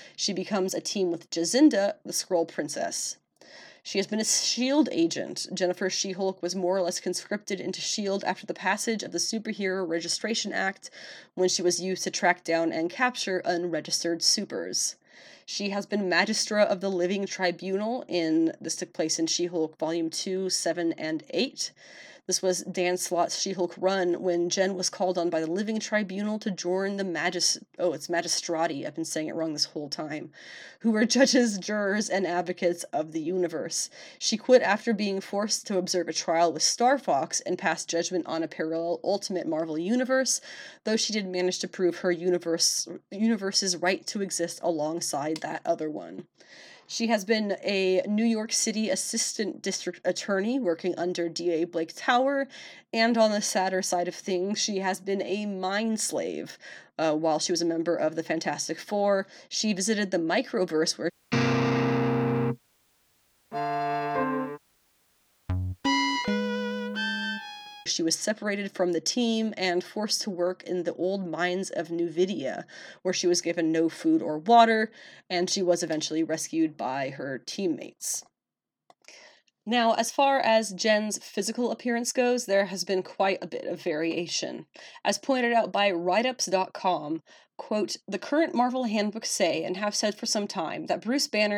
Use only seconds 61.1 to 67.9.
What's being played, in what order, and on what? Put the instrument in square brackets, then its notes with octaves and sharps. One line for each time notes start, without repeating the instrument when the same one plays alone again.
[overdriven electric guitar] C3 A#3
[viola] D3 [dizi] F5
[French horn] C4 [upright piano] C5
[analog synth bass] F#2
[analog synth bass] C#4 [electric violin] B5 C7
[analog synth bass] G#3 [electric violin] B4
[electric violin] A5 G6
G#5